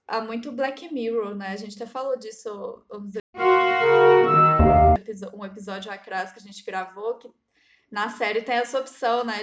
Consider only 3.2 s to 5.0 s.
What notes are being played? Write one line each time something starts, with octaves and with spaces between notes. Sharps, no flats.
F#4 A#4 F5 C6
C#3 A#4
D#3 E6
D#2 C3 F5